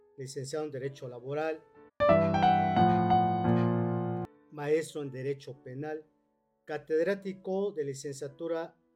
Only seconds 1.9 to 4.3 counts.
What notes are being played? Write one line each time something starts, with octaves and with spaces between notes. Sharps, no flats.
D5
G2 E3 E5
G5
F#5
A2 F3 F#5
F#5
A#2 F3